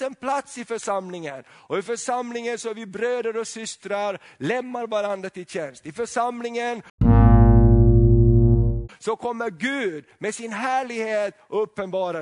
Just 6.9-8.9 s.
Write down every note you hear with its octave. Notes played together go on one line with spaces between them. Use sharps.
G#1 A#2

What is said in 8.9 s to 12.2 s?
så kommer Gud med sin härlighet uppenbarar